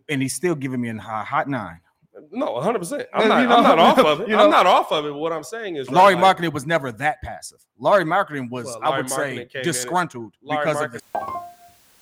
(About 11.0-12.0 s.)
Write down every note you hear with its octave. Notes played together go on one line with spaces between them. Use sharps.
G5
C#6
C6
F5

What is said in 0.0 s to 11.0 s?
and he's still giving me a hot nine. No, 100%. I'm You not, know- I'm not off of it. you know- I'm not off of it. What I'm saying is Lauri right, like, Markkanen was never that passive. Lauri Markkanen was, Well, I Lauri would say, Markkanen in- disgruntled Lauri because of the